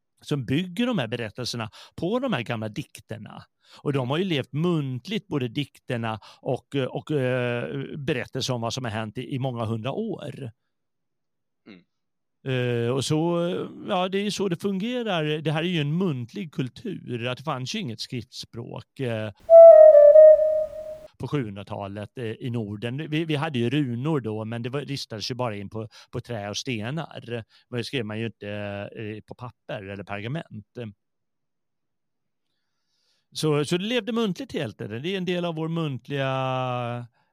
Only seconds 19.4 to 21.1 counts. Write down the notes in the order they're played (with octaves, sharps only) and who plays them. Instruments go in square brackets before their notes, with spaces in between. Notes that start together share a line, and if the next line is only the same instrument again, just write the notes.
[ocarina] E5
D#5
D5
D#5